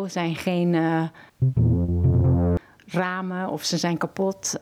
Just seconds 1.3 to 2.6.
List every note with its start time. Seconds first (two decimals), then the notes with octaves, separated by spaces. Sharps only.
1.42 C3
1.57 E2 A#2
1.73 F2
1.88 F2
2.04 C3
2.14 B2
2.24 C3